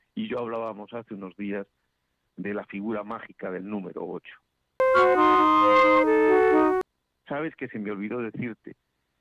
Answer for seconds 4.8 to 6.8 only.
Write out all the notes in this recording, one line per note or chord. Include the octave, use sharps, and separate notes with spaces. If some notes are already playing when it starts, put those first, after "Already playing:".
Already playing: C5
F#4 C#6 F6
D#4 C6 D#6
D#4
C5
D#4
A4
F#4
D#4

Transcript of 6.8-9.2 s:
Sabes que se me olvidó decirte